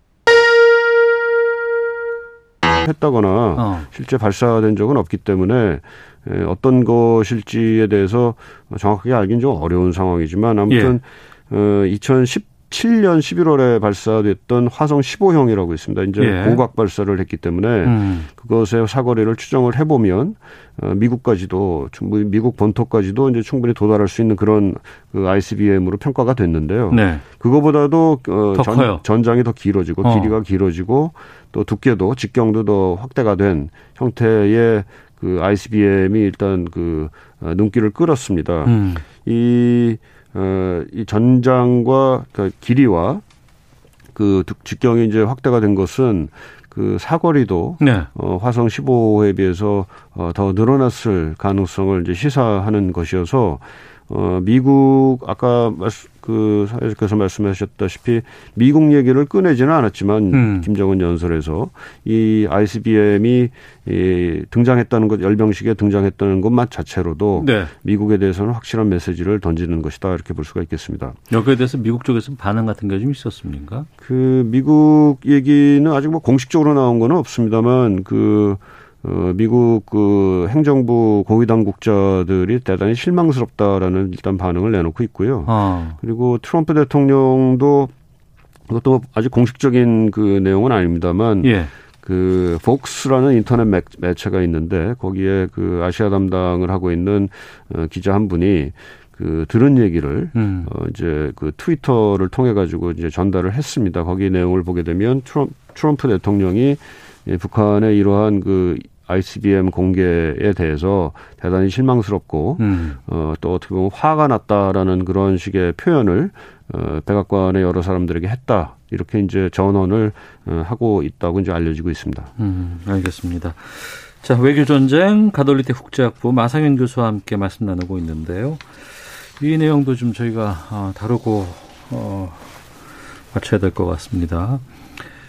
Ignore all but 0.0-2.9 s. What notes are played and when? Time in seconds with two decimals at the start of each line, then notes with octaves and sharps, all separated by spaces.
0.27 A#4 A#6
2.63 E2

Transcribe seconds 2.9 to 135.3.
했다거나 어. 실제 발사된 적은 없기 때문에 에, 어떤 것일지에 대해서 정확하게 알긴 좀 어려운 상황이지만 아무튼 어, 2017년 11월에 발사됐던 화성 15형이라고 있습니다. 이제 예. 고각 발사를 했기 때문에 음. 그것의 사거리를 추정을 해보면 어, 미국까지도 충분히 미국 본토까지도 이제 충분히 도달할 수 있는 그런 그 ICBM으로 평가가 됐는데요. 네. 그거보다도 어, 더 커요. 전, 장이 더 길어지고 어. 길이가 길어지고 또 두께도 직경도 더 확대가 된 형태의 그 ICBM이 일단 그 어, 눈길을 끌었습니다. 음. 이, 어, 이 전장과 그 길이와 그 두- 직경이 이제 확대가 된 것은 그 사거리도 네. 어, 화성 15호에 비해서 어, 더 늘어났을 가능성을 이제 시사하는 것이어서 어, 미국 아까 말씀, 그 사회자께서 말씀하셨다시피 미국 얘기를 꺼내지는 않았지만 음. 김정은 연설에서 이 ICBM이 이 등장했다는 것 열병식에 등장했다는 것만 자체로도 네. 미국에 대해서는 확실한 메시지를 던지는 것이다 이렇게 볼 수가 있겠습니다. 여기에 대해서 미국 쪽에서 반응 같은 게좀 있었습니까? 그 미국 얘기는 아직 뭐 공식적으로 나온 건 없습니다만 그 어, 미국 그 행정부 고위 당국자들이 대단히 실망스럽다라는 일단 반응을 내놓고 있고요. 아. 그리고 트럼프 대통령도 그것도 아직 공식적인 그 내용은 아닙니다만 예. 그 폭스라는 인터넷 매, 매체가 있는데 거기에 그 아시아 담당을 하고 있는 어, 기자 한 분이 그 들은 얘기를 음. 어 이제 그 트위터를 통해 가지고 이제 전달을 했습니다. 거기 내용을 보게 되면 트럼, 트럼프 대통령이 예, 북한의 이러한 그 ICBM 공개에 대해서 대단히 실망스럽고 음. 어, 또 어떻게 보면 화가 났다라는 그런 식의 표현을 어, 백악관의 여러 사람들에게 했다. 이렇게 이제 전언을 어, 하고 있다고 이제 알려지고 있습니다. 음, 알겠습니다. 자, 외교 전쟁 가톨릭대 국제학부 마상현 교수와 함께 말씀 나누고 있는데요. 이 내용도 좀 저희가 어, 다루고 어, 맞춰야 될것 같습니다.